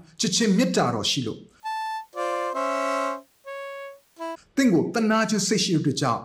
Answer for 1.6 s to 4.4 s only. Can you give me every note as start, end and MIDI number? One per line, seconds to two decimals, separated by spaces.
1.65 1.98 81
2.15 2.50 65
2.15 2.50 72
2.15 2.50 74
2.55 3.16 61
2.55 3.16 72
2.55 3.16 76
3.46 3.93 73
4.19 4.34 64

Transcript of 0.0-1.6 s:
ချစ်ချင်းမေတ္တာတော်ရှိလို့